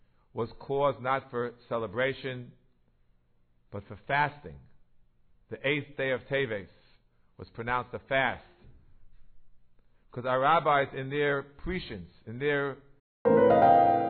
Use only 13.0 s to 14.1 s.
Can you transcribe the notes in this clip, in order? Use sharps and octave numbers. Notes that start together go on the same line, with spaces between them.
A2 E3 A3 C4 A#4 C5
B4 C#5
D#5 F5
F5 G5